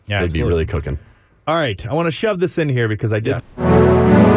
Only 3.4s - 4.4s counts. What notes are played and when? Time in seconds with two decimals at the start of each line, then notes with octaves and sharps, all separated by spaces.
3.56 E2 B2 F#3 A3
4.01 A2 G#3 B3 D4